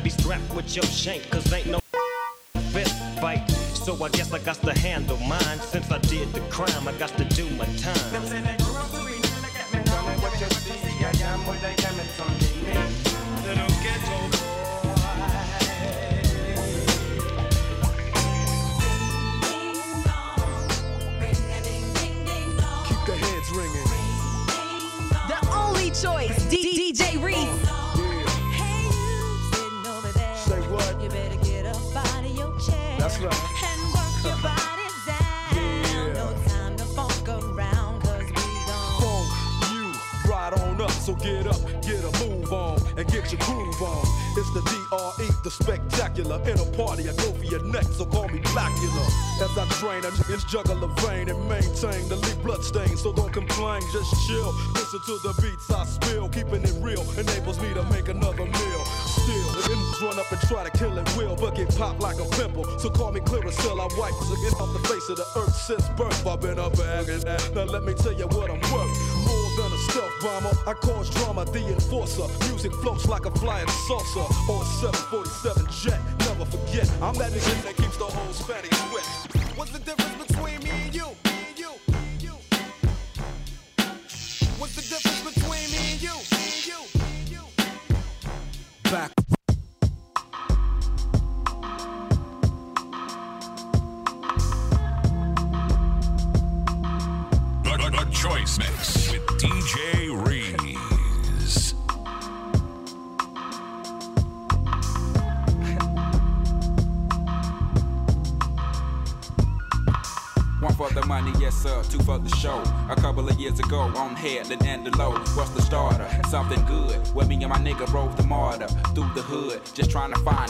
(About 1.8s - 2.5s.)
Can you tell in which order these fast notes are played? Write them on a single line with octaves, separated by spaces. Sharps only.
B4 A#5 D6